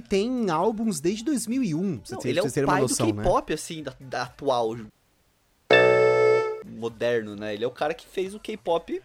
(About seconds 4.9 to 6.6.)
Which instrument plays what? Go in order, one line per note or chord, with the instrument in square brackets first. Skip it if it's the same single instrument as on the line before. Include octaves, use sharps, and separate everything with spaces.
[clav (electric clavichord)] B1 A5 [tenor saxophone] A4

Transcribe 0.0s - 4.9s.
tem álbuns desde 2001, pra Não, vocês ele é o terem uma pai noção, do né? K-pop, assim, da, da atual,